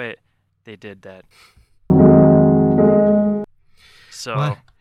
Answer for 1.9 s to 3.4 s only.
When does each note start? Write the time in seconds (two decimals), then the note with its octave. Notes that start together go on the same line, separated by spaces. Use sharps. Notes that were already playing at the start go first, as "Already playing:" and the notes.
Already playing: F2 D#3 F#3
1.99 G#3
2.78 G#3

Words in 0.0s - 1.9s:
wait, they did that.